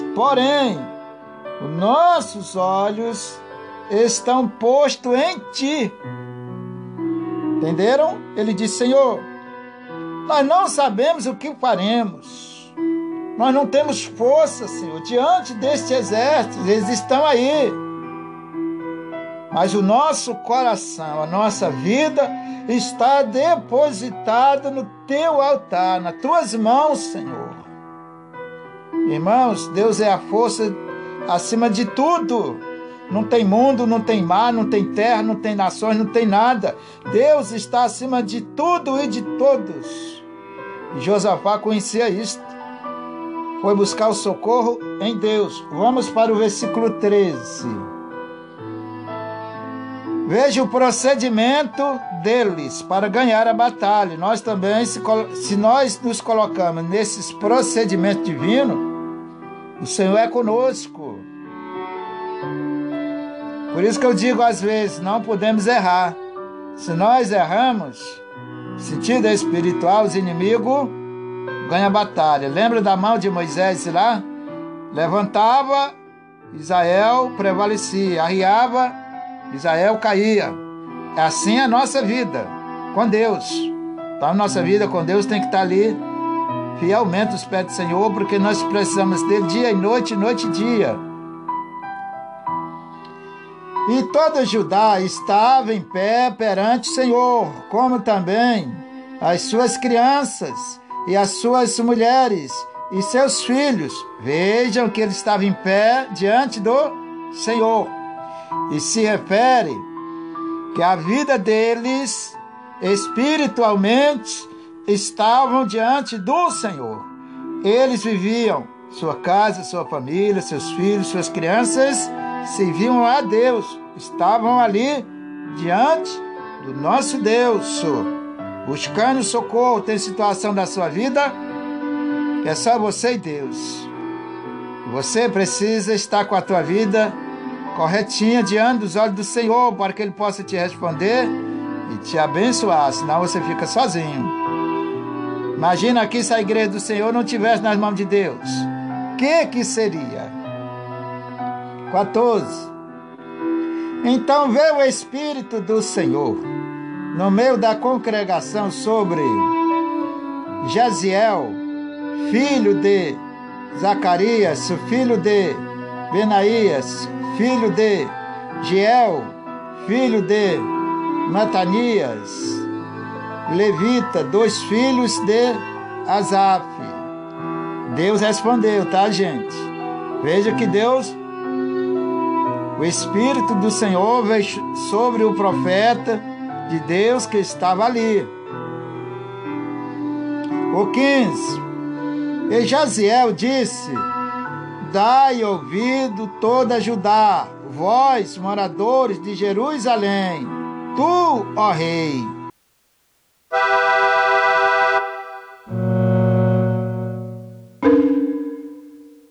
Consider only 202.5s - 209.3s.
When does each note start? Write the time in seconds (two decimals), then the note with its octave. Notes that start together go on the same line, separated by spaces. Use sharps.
203.53 G4 B4 E5
205.70 A#2 F#3
207.83 C#4 D4 A#4 B4